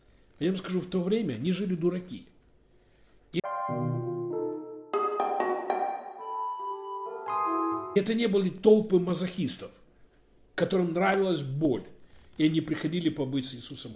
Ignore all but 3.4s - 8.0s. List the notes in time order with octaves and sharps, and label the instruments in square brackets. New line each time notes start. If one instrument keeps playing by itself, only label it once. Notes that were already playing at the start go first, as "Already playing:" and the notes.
[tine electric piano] D5 F5 G5 C6
B2 D#3
F4
D#4 A4
[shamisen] G#4
G5
F#4
G5
[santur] A4 [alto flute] B5
[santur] G4
[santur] A3 B3 [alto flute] A#4
[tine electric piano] G#5 C6 D#6
[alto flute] E4 [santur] F#4 G#4 C5